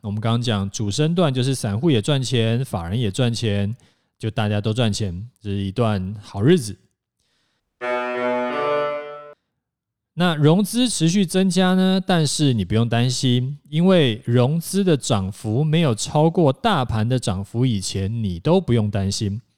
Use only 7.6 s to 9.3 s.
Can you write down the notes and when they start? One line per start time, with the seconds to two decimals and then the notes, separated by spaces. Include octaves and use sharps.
7.80 B2
8.15 B2
8.50 D3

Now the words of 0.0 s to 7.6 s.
我们刚刚讲主升段就是散户也赚钱，法人也赚钱。就大家都赚钱，这是一段好日子。